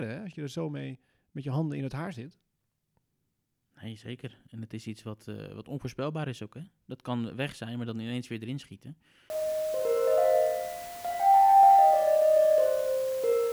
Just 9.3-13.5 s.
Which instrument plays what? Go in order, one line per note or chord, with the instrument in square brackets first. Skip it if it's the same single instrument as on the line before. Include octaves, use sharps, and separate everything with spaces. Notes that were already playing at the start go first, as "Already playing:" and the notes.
Already playing: [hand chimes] D#5
C5
A#4
C5
D#5
F5
F5
G5
A5
G5
F5
D#5
D5
D#5
D#5
D5
C5
A#4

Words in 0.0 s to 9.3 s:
Hè? Als je er zo mee met je handen in het haar zit. Nee, zeker. En het is iets wat, eh, wat onvoorspelbaar is ook. Hè? Dat kan weg zijn, maar dan ineens weer erin schieten.